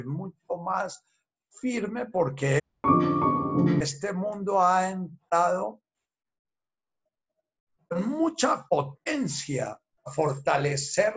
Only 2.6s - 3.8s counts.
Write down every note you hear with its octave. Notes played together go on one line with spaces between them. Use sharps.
C#6
F2 D3 F3 D6
C#6
D2 C#3 F3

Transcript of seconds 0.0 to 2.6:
mucho más firme porque